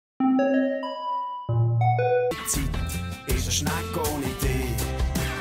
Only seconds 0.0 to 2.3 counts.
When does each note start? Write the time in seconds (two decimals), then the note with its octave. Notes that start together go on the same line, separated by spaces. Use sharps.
0.20 C4
0.39 C#5
0.54 D#5
0.83 B5
1.49 A#2
1.81 F#5
1.99 B4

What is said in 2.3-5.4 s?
Zeit. Ist eine Schnecke ohne dich.